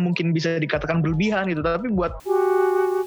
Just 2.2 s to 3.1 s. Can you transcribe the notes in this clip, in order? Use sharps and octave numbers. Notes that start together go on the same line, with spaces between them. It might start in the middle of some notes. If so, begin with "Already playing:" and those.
F#4 G4 G#5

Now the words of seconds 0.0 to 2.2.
mungkin bisa dikatakan berlebihan gitu, tapi buat